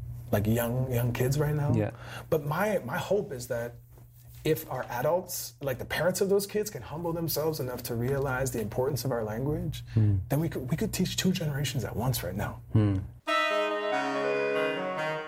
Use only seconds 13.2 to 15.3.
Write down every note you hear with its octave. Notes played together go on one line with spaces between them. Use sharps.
D#4 E5
G#3
D#4
E5
C#3 F#5
G#3 C#5
B4
C#3
D#3
F#3
D#3